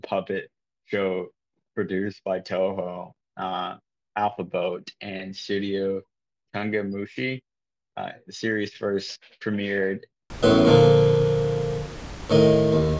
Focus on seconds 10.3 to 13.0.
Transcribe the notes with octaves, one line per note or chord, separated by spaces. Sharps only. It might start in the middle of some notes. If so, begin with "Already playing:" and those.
A1 F#2 A2 B3 B4 C6
A#2 D3 F3 A#3
A2 D#3 D#5
D#2